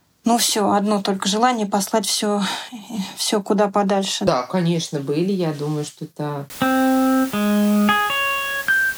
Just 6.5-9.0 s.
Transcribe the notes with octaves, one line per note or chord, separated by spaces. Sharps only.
C4
G#3
G#4
C#5
G6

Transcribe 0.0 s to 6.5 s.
ну все, одно только желание послать все, все куда подальше. Да, конечно, были. Я думаю, что это...